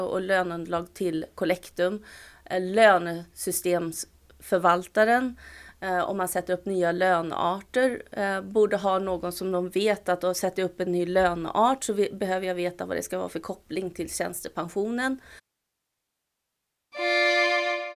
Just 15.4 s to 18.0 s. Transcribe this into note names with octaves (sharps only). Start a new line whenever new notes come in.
F4 D5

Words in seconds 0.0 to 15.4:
och löneunderlag till Collectum, eh, Eh, lönesystemsförvaltaren, eh, om man sätter upp nya lönearter, eh, borde ha någon som de vet att och sätter upp en ny löneart så vi, behöver jag veta vad det ska vara för koppling till tjänstepensionen.